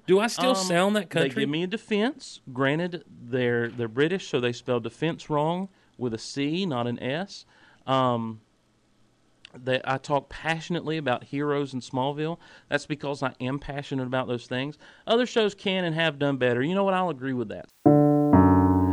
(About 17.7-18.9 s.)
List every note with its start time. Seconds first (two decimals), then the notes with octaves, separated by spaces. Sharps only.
17.86 D3
18.33 F#2